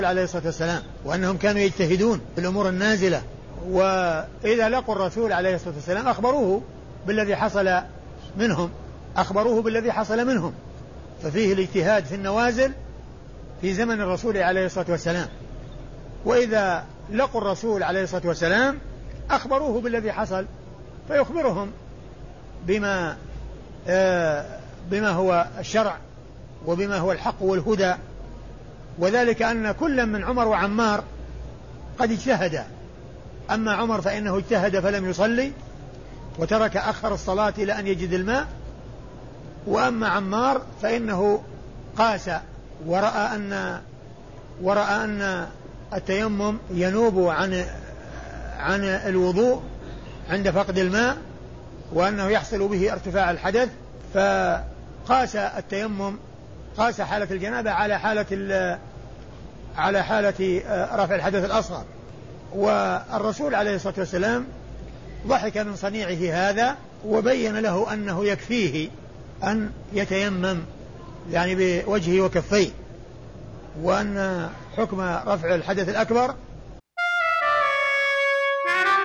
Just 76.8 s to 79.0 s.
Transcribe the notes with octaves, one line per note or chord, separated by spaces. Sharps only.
F5
E5
D5
C#5
F4
F#4
G4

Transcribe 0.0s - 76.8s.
عليه الصلاة والسلام وأنهم كانوا يجتهدون في الأمور النازلة. وإذا لقوا الرسول عليه الصلاة والسلام أخبروه بالذي حصل منهم أخبروه بالذي حصل منهم. ففيه الاجتهاد في النوازل في زمن الرسول عليه الصلاة والسلام. وإذا لقوا الرسول عليه الصلاة والسلام أخبروه بالذي حصل فيخبرهم بما آه بما هو الشرع وبما هو الحق والهدى. وذلك أن كل من عمر وعمار قد اجتهدا أما عمر فإنه اجتهد فلم يصلي وترك أخر الصلاة إلى أن يجد الماء. وأما عمار فإنه قاس ورأى أن ورأى أن التيمم ينوب عن عن الوضوء عند فقد الماء وأنه يحصل به ارتفاع الحدث. فقاس التيمم قاس حالة الجنابة على حالة على حالة آه، رفع الحدث الأصغر. والرسول عليه الصلاة والسلام ضحك من صنيعه هذا وبين له أنه يكفيه أن يتيمم يعني بوجهه وكفيه وأن حكم رفع الحدث الأكبر